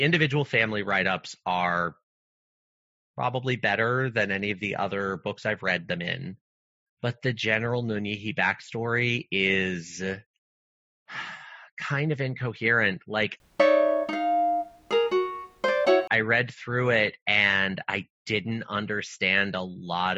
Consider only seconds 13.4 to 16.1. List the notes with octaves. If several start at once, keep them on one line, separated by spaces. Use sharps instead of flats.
D#4 C#5 D5 E5
D#4 F5
G#4 A#4
F#4
C5 D5
E4 F#4 C#5 F#5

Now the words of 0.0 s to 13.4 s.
individual family write ups are probably better than any of the other books I've read them in. But the general Nunnehi backstory is kind of incoherent. Like